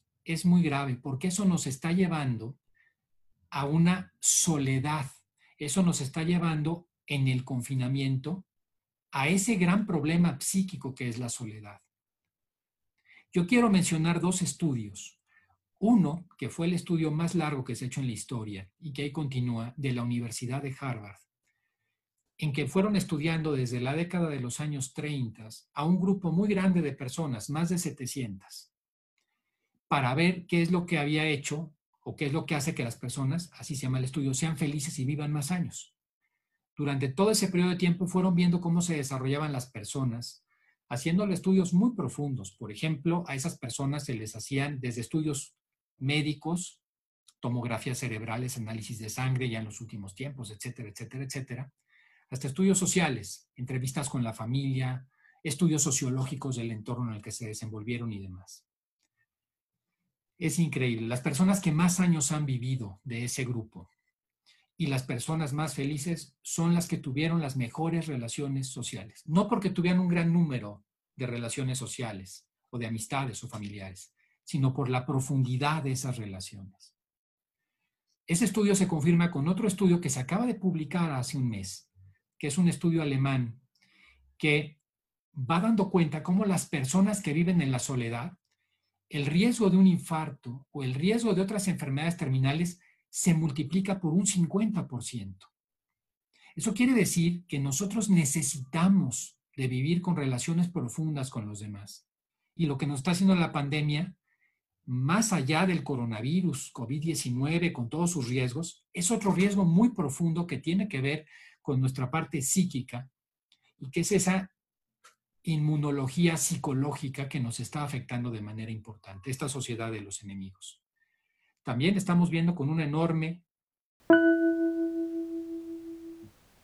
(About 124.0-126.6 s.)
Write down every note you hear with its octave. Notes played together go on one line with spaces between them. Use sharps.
E4 F#6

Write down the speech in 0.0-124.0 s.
es muy grave, porque eso nos está llevando a una soledad. Eso nos está llevando en el confinamiento a ese gran problema psíquico que es la soledad. Yo quiero mencionar dos estudios. Uno, que fue el estudio más largo que se ha hecho en la historia y que ahí continúa, de la Universidad de Harvard, en que fueron estudiando desde la década de los años 30 a un grupo muy grande de personas, más de 700, para ver qué es lo que había hecho o qué es lo que hace que las personas, así se llama el estudio, sean felices y vivan más años. Durante todo ese periodo de tiempo fueron viendo cómo se desarrollaban las personas, haciéndole estudios muy profundos. Por ejemplo, a esas personas se les hacían desde estudios médicos, tomografías cerebrales, análisis de sangre ya en los últimos tiempos, etcétera, etcétera, etcétera, hasta estudios sociales, entrevistas con la familia, estudios sociológicos del entorno en el que se desenvolvieron y demás. Es increíble. Las personas que más años han vivido de ese grupo y las personas más felices son las que tuvieron las mejores relaciones sociales. No porque tuvieran un gran número de relaciones sociales o de amistades o familiares, sino por la profundidad de esas relaciones. Ese estudio se confirma con otro estudio que se acaba de publicar hace un mes, que es un estudio alemán que va dando cuenta cómo las personas que viven en la soledad, el riesgo de un infarto o el riesgo de otras enfermedades terminales se multiplica por un 50%. Eso quiere decir que nosotros necesitamos de vivir con relaciones profundas con los demás. Y lo que nos está haciendo la pandemia, más allá del coronavirus, COVID-19, con todos sus riesgos, es otro riesgo muy profundo que tiene que ver con nuestra parte psíquica y que es esa inmunología psicológica que nos está afectando de manera importante, esta sociedad de los enemigos. También estamos viendo con una enorme,